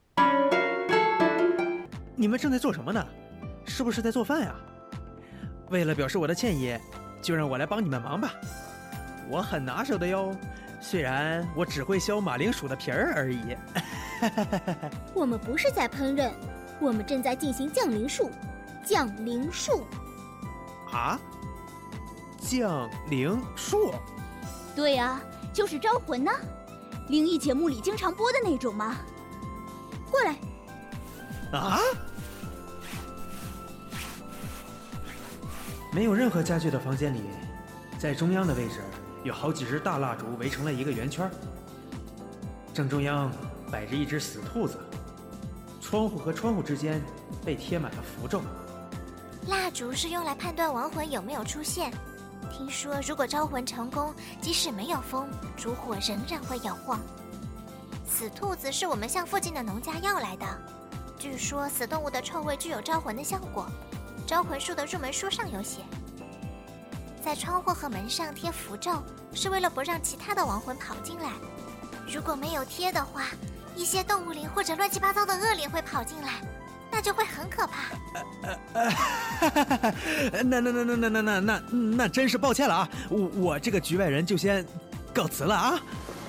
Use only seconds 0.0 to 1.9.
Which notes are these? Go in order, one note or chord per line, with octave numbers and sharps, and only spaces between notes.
C#4 D4 C#5 B5
F#4 A#4 F5
F#4 G#4 A4
D4 E4 F#4
F4
G5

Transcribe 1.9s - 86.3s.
你们正在做什么呢？是不是在做饭呀？为了表示我的歉意。就让我来帮你们忙吧，我很拿手的哟。虽然我只会削马铃薯的皮儿而已。我们不是在烹饪，我们正在进行降灵术。降灵术？啊？降灵术？对呀，就是招魂呢。灵异节目里经常播的那种嘛。过来。啊？没有任何家具的房间里，在中央的位置有好几只大蜡烛围成了一个圆圈。正中央摆着一只死兔子，窗户和窗户之间被贴满了符咒。蜡烛是用来判断亡魂有没有出现。听说如果招魂成功，即使没有风，烛火仍然会摇晃。死兔子是我们向附近的农家要来的，据说死动物的臭味具有招魂的效果。招魂术的入门书上有写，在窗户和门上贴符咒，是为了不让其他的亡魂跑进来。如果没有贴的话，一些动物灵或者乱七八糟的恶灵会跑进来，那就会很可怕。那那那那那那那那那真是抱歉了啊！我我这个局外人就先告辞了啊！